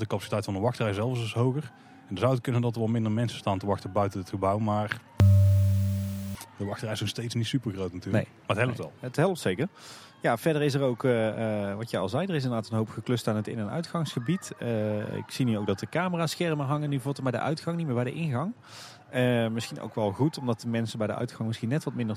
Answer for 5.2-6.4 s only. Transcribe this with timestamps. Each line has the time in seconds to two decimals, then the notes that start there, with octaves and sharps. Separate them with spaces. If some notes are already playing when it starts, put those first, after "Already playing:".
Already playing: G2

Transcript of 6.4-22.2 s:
de wachtrij is nog steeds niet super groot natuurlijk. Nee. Maar het helpt wel. Het helpt zeker. Ja, verder is er ook, eh, eh, wat je al zei, er is inderdaad een hoop geklust aan het in- en uitgangsgebied. Ik zie nu ook dat de cameraschermen hangen nu voor bij de uitgang, niet meer bij de ingang. Eh, misschien ook wel goed, omdat de mensen bij de uitgang misschien net wat minder